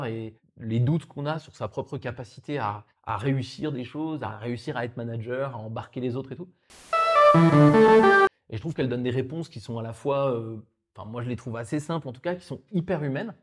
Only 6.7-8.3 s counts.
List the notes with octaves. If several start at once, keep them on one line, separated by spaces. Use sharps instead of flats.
E5
D5
E3
D3
A3
A3
G4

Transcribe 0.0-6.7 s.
et les doutes qu'on a sur sa propre capacité à, à, réussir des choses, à réussir à être manager, à embarquer les autres et tout.